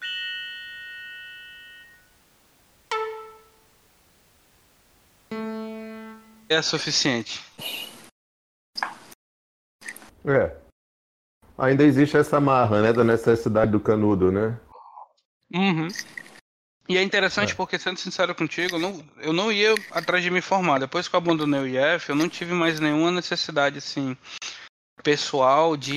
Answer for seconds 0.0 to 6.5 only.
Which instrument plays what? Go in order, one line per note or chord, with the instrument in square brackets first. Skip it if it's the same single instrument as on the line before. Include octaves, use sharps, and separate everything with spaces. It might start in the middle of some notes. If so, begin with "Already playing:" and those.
[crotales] F#6 A#6 E7 F#7 G7
[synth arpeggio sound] A4
[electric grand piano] A3